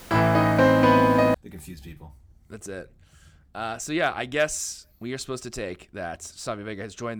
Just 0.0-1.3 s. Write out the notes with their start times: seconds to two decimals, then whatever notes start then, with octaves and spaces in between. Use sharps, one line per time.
0.11 A1 A2 E3 E4 E5
0.35 D#4 D#5
0.59 C4 C5
0.83 B3 B4
1.18 D#5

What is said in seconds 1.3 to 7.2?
They're confused people. That's it. Uh, so yeah, I guess we are supposed to take that Savio Vega has joined